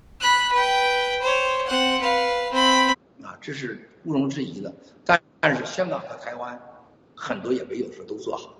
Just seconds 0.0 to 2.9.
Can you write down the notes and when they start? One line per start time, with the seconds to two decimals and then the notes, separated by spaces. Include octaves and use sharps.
0.21 B5 F#6
0.52 B4 G5
1.21 C5 C#5
1.67 C4 F#5
2.01 B4 F5
2.52 C4 B5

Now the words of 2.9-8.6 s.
啊，这是毋庸置疑的，但但是香港和台湾很多也没有说都做好。